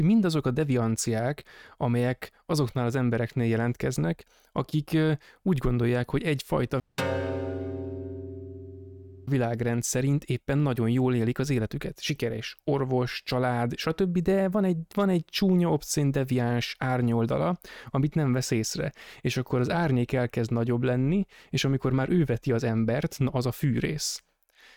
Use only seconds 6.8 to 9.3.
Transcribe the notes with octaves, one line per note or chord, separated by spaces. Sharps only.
F#2 C3